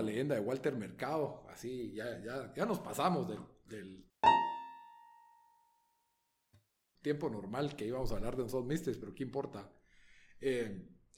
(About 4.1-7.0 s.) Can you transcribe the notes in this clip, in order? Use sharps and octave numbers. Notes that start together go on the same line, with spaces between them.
A5 A#5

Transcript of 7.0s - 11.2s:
tiempo normal que íbamos a hablar de un Soul Mysteries, pero ¿qué importa? Eh,